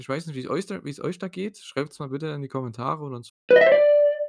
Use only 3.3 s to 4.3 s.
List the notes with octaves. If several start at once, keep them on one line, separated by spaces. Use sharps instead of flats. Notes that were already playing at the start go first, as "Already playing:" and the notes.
B4
D#5
E5
C5
D5